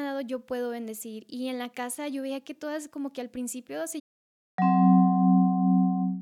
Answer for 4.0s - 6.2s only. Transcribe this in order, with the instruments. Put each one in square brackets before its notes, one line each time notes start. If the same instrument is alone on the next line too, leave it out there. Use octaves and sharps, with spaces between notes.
[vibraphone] F#3 C4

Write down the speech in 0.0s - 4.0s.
dado yo puedo bendecir. Y en la casa yo veía que todas como que al principio se